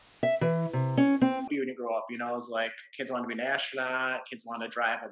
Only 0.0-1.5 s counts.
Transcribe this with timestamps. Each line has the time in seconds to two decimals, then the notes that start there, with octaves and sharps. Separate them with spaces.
0.23 E5
0.41 E3
0.73 C3
0.97 C#4
1.21 C4